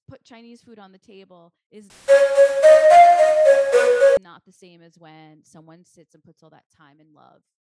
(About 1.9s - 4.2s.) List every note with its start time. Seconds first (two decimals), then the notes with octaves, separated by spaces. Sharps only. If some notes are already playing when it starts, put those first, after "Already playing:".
2.09 C#5
2.36 C#5
2.63 D#5
2.90 F5
3.18 D#5
3.46 C#5
3.73 B4
4.01 C#5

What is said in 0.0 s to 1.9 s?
put Chinese food on the table is